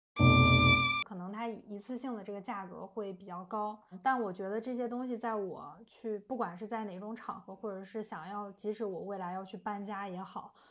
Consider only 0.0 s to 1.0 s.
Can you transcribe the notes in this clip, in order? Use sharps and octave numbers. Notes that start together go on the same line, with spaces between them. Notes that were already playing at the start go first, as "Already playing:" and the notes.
F1 B1 D6